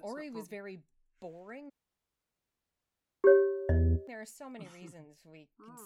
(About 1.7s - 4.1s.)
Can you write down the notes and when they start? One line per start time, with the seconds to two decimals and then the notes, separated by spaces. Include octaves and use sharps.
3.24 G4 C#5
3.69 E2 D#5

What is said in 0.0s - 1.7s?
Or he was very boring.